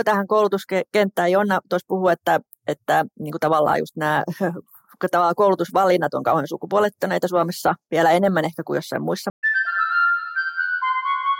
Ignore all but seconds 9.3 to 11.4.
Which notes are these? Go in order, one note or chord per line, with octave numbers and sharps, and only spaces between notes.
A6
G6
F6
E6
F6
G6
F#6
C6
C#6
C#6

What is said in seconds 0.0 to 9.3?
tähän koulutuskenttään. Jonna tuossa puhui, että, että niin kuin tavallaan just nämä tavallaan koulutusvalinnat on kauhean sukupuolettuneita Suomessa vielä enemmän ehkä kuin jossain muissa